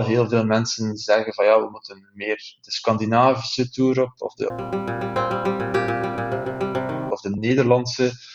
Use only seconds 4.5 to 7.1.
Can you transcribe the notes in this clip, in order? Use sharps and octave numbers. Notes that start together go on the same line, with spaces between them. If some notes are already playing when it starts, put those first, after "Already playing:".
Already playing: A#2 C4
G3
G3
A#2
G3
A#2 C4
G3
G3
A#2
A#2 G4
A#2
G3
A#2
C3
C3
G3
C3
D#3